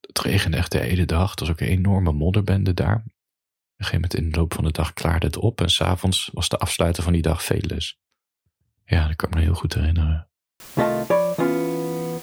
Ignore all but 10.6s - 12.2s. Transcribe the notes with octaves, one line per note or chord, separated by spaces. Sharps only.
C2 D#3 A3 F4 D#5 A5
F3 C#5 D5 B5
E3 B3 C#4 F4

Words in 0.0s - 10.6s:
Het regende echt de hele dag. Het was ook een enorme modderbende daar. Op een gegeven moment in de loop van de dag klaarde het op. En s'avonds was de afsluiter van die dag Velus. Ja, dat kan ik me heel goed herinneren.